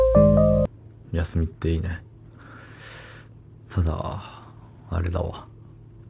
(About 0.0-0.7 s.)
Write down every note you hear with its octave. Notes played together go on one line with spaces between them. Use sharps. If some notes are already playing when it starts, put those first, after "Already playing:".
Already playing: A1 C5
G2 D#3 G#3 D5
D#5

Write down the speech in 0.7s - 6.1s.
休みっていいね。ただ、あれだわ。